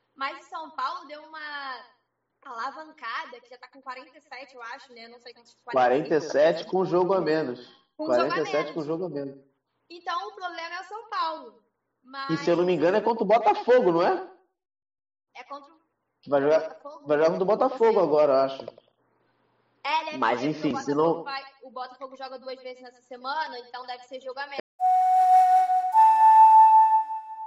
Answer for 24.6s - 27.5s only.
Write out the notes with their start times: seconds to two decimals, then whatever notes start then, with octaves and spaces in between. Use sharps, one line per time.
24.81 F#5
25.94 A5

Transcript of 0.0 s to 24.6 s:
Mas o São Paulo deu uma alavancada, que já tá com 47, eu acho, né? Não sei quantos. 47 com jogo a menos. Com 47 com jogo a menos. Então o problema é o São Paulo. Mas... E se eu não me engano é contra o Botafogo, não é? É contra o. Vai jogar, Botafogo? vai jogar contra o Botafogo agora, acho. É, Mas ser, enfim, se não. Vai, o Botafogo joga duas vezes nessa semana, então deve ser jogo a menos.